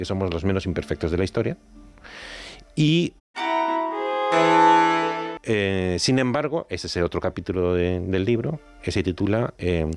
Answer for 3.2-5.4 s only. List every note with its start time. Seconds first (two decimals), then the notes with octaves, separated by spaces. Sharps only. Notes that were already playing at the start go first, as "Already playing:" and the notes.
3.36 E4 F#4 G4 F#5 A#5
3.92 G#4 C5
4.32 E3 A3 D4
5.01 A4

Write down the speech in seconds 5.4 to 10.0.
eh, sin embargo, ese es el otro capítulo de- del libro, que se titula eh,